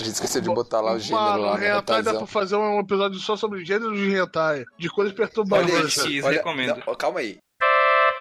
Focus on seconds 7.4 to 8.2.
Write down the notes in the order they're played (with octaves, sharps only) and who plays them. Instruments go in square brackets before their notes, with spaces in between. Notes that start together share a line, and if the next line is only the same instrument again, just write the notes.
[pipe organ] C5 D5 E5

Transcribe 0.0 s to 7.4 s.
A gente esqueceu de botar lá o gênero Mano, lá. Mano, hentai dá pra fazer um episódio só sobre gênero de hentai. De coisas perturbadoras. Olha, olha, recomendo. Não, calma aí.